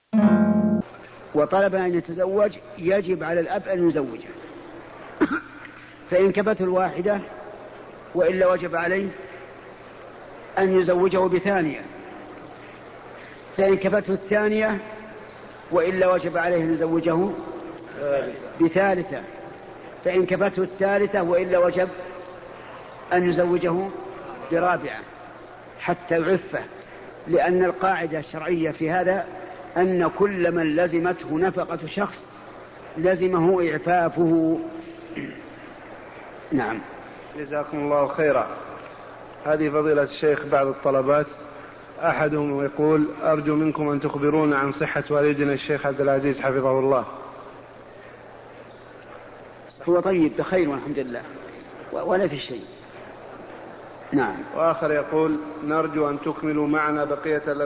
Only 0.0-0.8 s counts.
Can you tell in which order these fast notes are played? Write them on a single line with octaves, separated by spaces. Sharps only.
A3 G#3 G2 F3